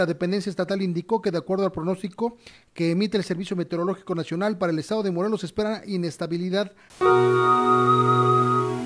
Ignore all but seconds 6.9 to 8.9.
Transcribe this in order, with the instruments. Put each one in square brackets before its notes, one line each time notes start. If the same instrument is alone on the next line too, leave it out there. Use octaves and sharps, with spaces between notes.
[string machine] B2 E4 G#4 [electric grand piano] F#4 A#4 [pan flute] D#6